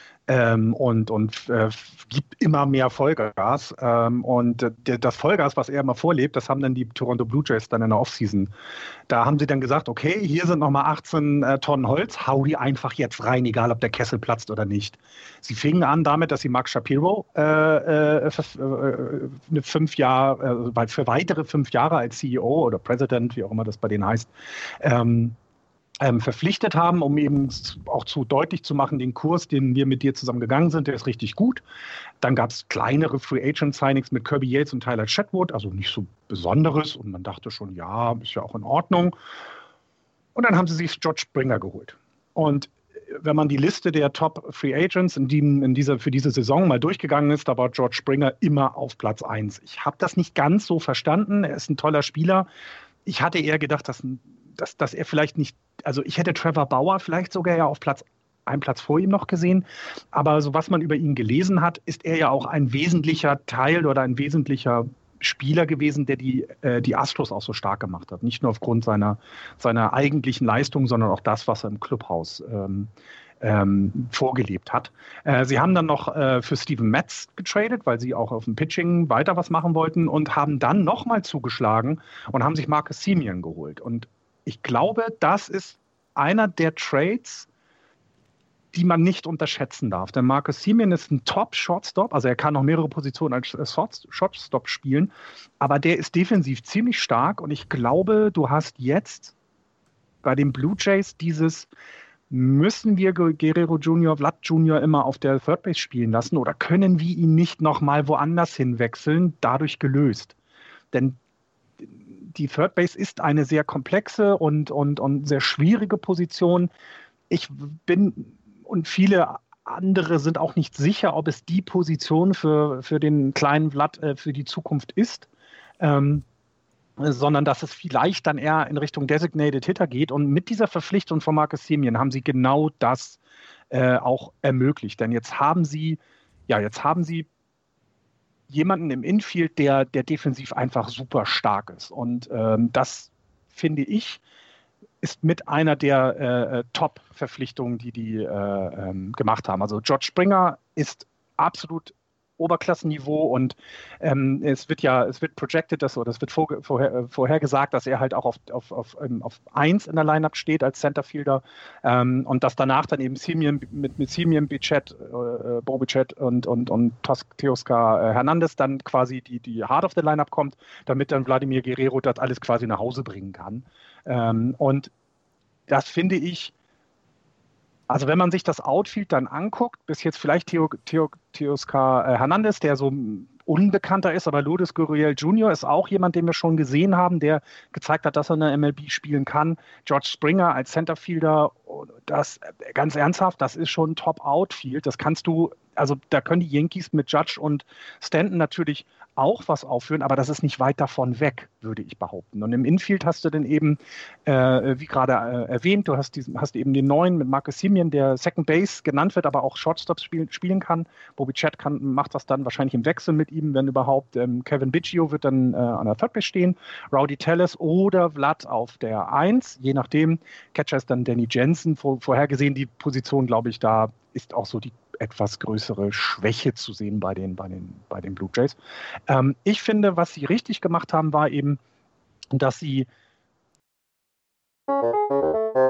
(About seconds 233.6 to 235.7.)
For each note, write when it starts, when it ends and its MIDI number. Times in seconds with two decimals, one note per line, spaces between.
234.68 234.77 61
234.82 234.90 46
234.93 235.04 68
235.10 235.21 49
235.22 235.32 39
235.34 235.48 57
235.55 235.66 48